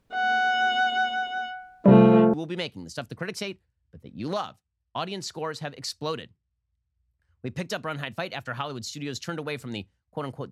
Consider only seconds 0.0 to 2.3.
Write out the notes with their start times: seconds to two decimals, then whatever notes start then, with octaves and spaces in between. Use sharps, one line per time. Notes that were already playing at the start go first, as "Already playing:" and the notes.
0.14 F#5
1.86 C3 F3 G3 A3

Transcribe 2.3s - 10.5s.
will be making, the stuff the critics hate, but that you love. Audience scores have exploded. We picked up Run, Hide, Fight after Hollywood studios turned away from the quote unquote